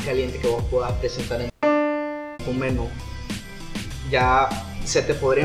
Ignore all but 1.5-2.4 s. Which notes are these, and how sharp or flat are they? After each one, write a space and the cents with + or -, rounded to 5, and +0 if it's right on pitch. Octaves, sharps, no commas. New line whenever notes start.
D4 +15